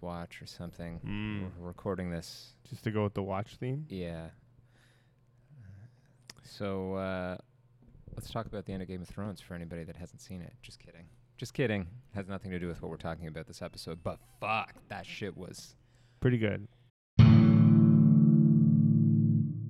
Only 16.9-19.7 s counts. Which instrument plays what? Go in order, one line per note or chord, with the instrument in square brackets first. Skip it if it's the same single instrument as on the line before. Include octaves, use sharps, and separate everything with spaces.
[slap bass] A2 D3 E3 F#3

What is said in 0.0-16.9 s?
Watch or something. Mm. We're recording this. Just to go with the watch theme. Yeah. So uh, let's talk about the end of Game of Thrones for anybody that hasn't seen it. Just kidding. Just kidding. Has nothing to do with what we're talking about this episode. But fuck, that shit was. Pretty good.